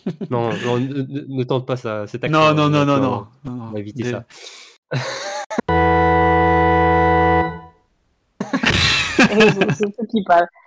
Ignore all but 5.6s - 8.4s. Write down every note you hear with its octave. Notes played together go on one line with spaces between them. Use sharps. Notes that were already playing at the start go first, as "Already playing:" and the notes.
E2 A4 B4 F#5 B5